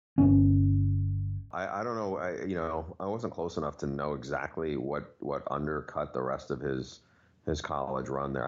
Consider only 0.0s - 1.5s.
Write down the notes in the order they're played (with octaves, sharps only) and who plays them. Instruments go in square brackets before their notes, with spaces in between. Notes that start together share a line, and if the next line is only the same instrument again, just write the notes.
[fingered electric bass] G1 C#4